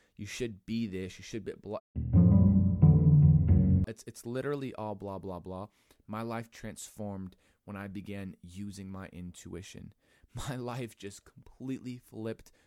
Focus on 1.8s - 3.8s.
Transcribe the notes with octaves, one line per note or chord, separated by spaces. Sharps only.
D#1
F#2 A2 C#3 F3
B1 F#2 G3
F1 F2 D3 E3
G#1 E2
F1 C#2 F#2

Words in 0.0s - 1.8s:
you should be this, you should be blah.